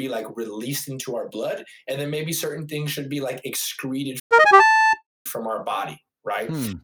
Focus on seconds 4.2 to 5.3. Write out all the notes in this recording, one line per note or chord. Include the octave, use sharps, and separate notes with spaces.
A#4
D#5
G#5
G4
A5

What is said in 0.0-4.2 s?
be like released into our blood and then maybe certain things should be like excreted